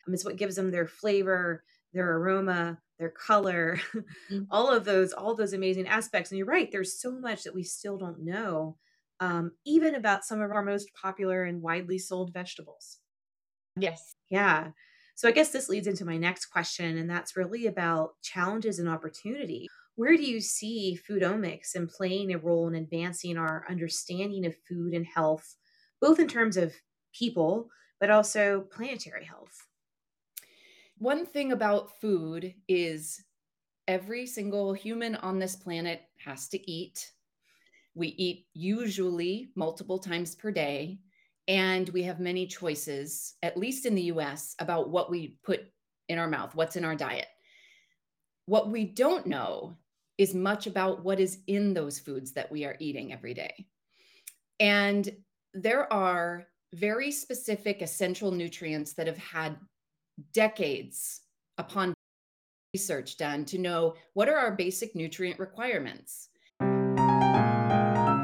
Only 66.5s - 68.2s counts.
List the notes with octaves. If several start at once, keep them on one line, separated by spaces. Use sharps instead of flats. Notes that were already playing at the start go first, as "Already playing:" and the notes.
C3 G3
C3 G3 A#5
G#5
G5
A#2 G#3 G#5
A#2 G#3 G5
A#5
C#3 E6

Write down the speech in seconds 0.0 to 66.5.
Um, it's what gives them their flavor, their aroma, their color, mm-hmm. all of those, all those amazing aspects. And you're right, there's so much that we still don't know, um, even about some of our most popular and widely sold vegetables. Yes. Yeah. So I guess this leads into my next question, and that's really about challenges and opportunity where do you see foodomics and playing a role in advancing our understanding of food and health, both in terms of people, but also planetary health? One thing about food is every single human on this planet has to eat. We eat usually multiple times per day, and we have many choices, at least in the US, about what we put in our mouth, what's in our diet. What we don't know is much about what is in those foods that we are eating every day. And there are very specific essential nutrients that have had decades upon research done to know what are our basic nutrient requirements.